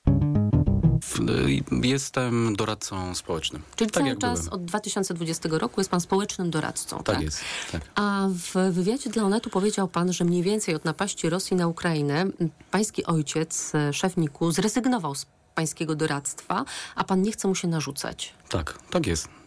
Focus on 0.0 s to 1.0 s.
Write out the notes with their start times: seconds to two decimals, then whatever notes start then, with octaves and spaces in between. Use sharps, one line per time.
0.07 C#2 G2 C#3
0.22 D3
0.35 G#2
0.53 E2 B2 D3
0.66 G1 C2 G2
0.83 A#1 B2 D#3 E3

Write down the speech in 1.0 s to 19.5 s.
Jestem doradcą społecznym. Czyli tak cały czas byłem. od 2020 roku jest pan społecznym doradcą, tak? Tak jest. Tak. A w wywiadzie dla Onetu powiedział pan, że mniej więcej od napaści Rosji na Ukrainę pański ojciec, szef NIK-u, zrezygnował z pańskiego doradztwa, a pan nie chce mu się narzucać. Tak, tak jest.